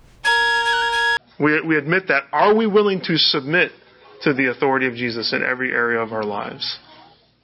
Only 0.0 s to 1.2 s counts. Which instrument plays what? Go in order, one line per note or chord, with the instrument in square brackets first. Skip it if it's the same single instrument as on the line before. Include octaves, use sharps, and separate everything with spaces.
[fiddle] A#4 [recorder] G#6
[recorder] G#6
F#6
G#6
G#6